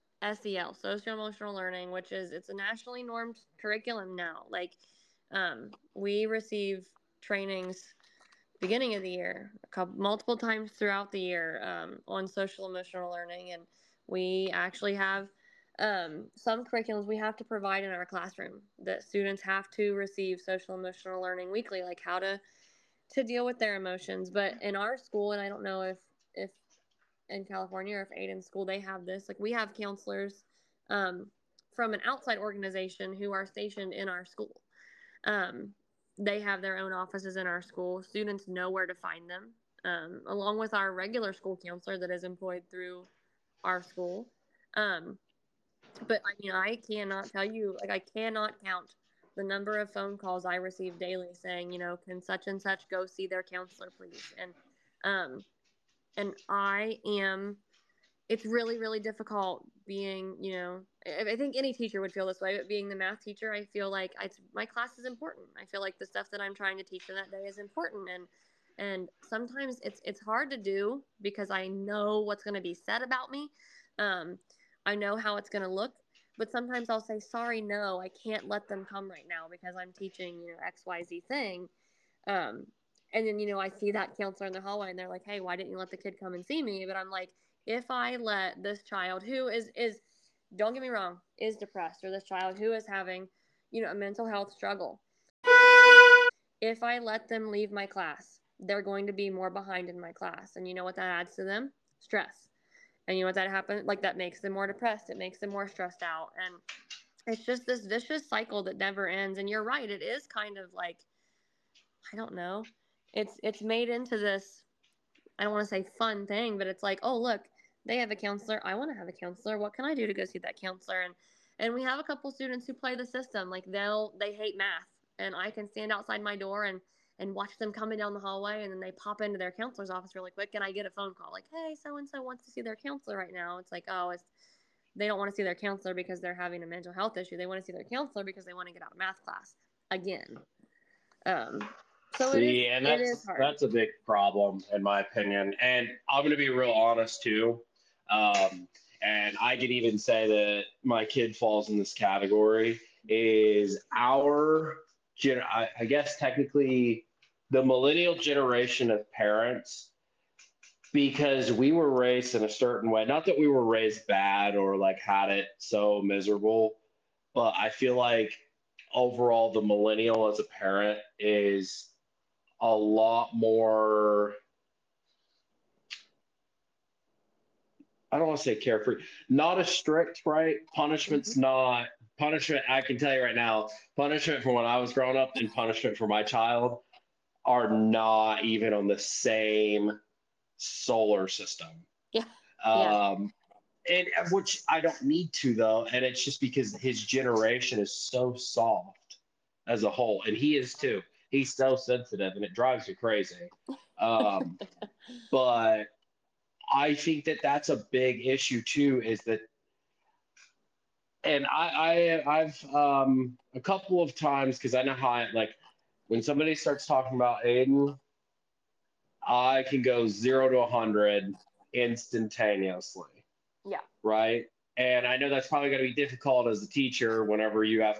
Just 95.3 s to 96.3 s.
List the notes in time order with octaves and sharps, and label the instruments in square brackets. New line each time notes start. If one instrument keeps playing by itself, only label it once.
[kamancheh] B4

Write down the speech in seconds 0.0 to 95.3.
SEL, social emotional learning, which is it's a nationally normed curriculum now. Like um, we receive trainings beginning of the year, a couple, multiple times throughout the year um, on social emotional learning, and we actually have um, some curriculums we have to provide in our classroom that students have to receive social emotional learning weekly, like how to to deal with their emotions. But in our school, and I don't know if if in California or if Aiden school they have this, like we have counselors um, from an outside organization who are stationed in our school. Um, they have their own offices in our school. Students know where to find them, um, along with our regular school counselor that is employed through our school. Um, but I mean, I cannot tell you, like, I cannot count the number of phone calls I receive daily saying, you know, can such and such go see their counselor, please? And, um, and I am it's really really difficult being you know i think any teacher would feel this way but being the math teacher i feel like I, my class is important. I feel like the stuff that i'm trying to teach them that day is important. And and sometimes it's it's hard to do because i know what's going to be said about me. Um, i know how it's going to look but sometimes i'll say sorry no i can't let them come right now because i'm teaching you know xyz thing um, and then you know i see that counselor in the hallway and they're like hey why didn't you let the kid come and see me but i'm like if I let this child who is is don't get me wrong, is depressed or this child who is having, you know, a mental health struggle,